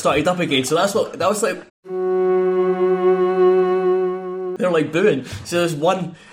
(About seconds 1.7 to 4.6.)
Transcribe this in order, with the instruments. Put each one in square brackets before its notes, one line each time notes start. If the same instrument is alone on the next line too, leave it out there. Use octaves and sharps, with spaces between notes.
[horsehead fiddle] F#3 F#4